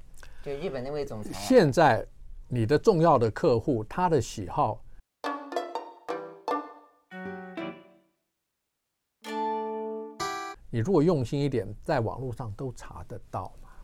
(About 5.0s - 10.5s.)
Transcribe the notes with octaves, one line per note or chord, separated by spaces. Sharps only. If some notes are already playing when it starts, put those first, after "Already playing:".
C#4 D4
F4 E5
A#5
E3 G3
D4 A5
F#3 F#4
G4
D#2 F#3 G3 E4 D5
A3 D4 D5 A5
E4 G4 F#5